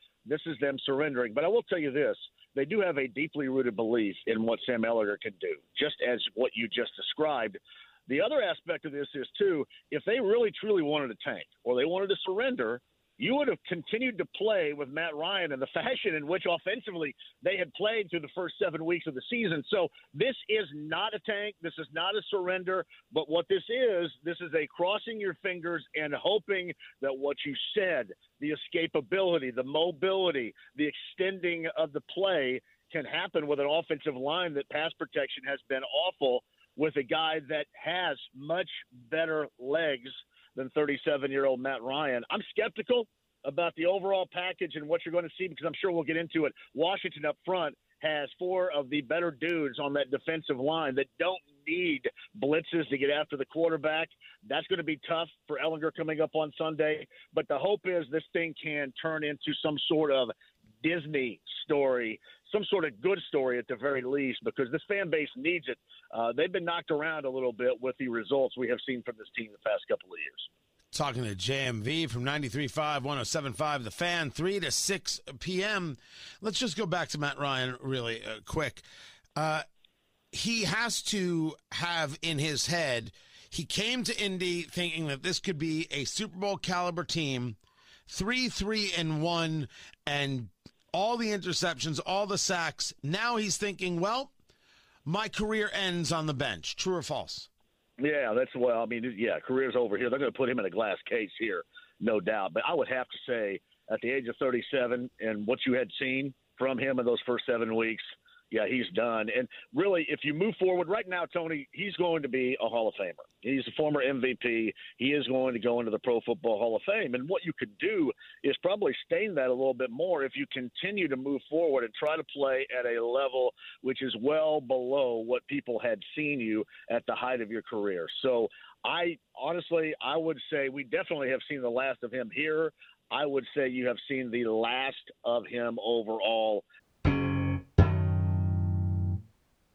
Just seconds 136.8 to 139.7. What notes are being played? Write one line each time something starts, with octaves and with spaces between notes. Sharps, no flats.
F#1 C3 C#4
F#2 A2 D#3 A3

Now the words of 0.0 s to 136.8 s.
This is them surrendering. But I will tell you this they do have a deeply rooted belief in what Sam Ehlinger can do, just as what you just described. The other aspect of this is too, if they really truly wanted to tank or they wanted to surrender, you would have continued to play with Matt Ryan in the fashion in which offensively they had played through the first seven weeks of the season. So this is not a tank. This is not a surrender. But what this is, this is a crossing your fingers and hoping that what you said, the escapability, the mobility, the extending of the play can happen with an offensive line that pass protection has been awful with a guy that has much better legs than 37 year old Matt Ryan. I'm skeptical about the overall package and what you're going to see because I'm sure we'll get into it. Washington up front has four of the better dudes on that defensive line that don't need blitzes to get after the quarterback. That's going to be tough for Ehlinger coming up on Sunday. But the hope is this thing can turn into some sort of Disney story, some sort of good story at the very least, because this fan base needs it uh, they've been knocked around a little bit with the results we have seen from this team the past couple of years. Talking to JMV from 93.5, 107.5, The Fan, 3 to 6 p.m. Let's just go back to Matt Ryan really uh, quick. Uh, he has to have in his head, he came to Indy thinking that this could be a Super Bowl caliber team, 3 3 and 1, and all the interceptions, all the sacks. Now he's thinking, well, my career ends on the bench. True or false? Yeah, that's well. I mean, yeah, career's over here. They're going to put him in a glass case here, no doubt. But I would have to say, at the age of 37, and what you had seen from him in those first seven weeks, yeah, he's done. And really, if you move forward right now, Tony, he's going to be a Hall of Famer. He's a former MVP. He is going to go into the Pro Football Hall of Fame. And what you could do is probably stain that a little bit more if you continue to move forward and try to play at a level which is well below what people had seen you at the height of your career. So I honestly, I would say we definitely have seen the last of him here. I would say you have seen the last of him overall